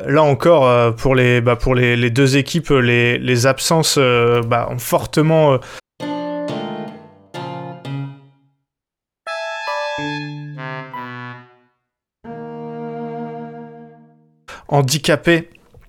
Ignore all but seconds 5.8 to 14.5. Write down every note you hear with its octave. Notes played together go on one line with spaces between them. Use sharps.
F3 D4
D3 D#3 G#3 A3 F4 A#4
G2
A#2 C#3 F3 F4
C#3
E5 G#5 A5
D5 B5
D3
C3
B2 B5
D#3 A#3